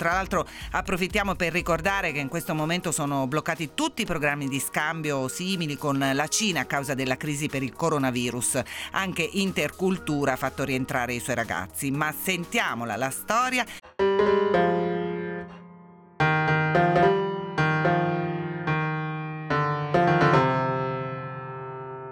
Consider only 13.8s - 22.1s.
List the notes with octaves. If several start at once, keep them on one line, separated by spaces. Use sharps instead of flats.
G3
G#3
G3
F3
D#3
D#3
F3
F3
G3
D#3
F3
D#3
D3
F3
D#3
D3
C3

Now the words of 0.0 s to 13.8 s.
Tra l'altro approfittiamo per ricordare che in questo momento sono bloccati bloccati tutti i programmi di scambio simili con la Cina a causa della crisi per il coronavirus. Anche Intercultura ha fatto rientrare i suoi ragazzi. Ma sentiamola la storia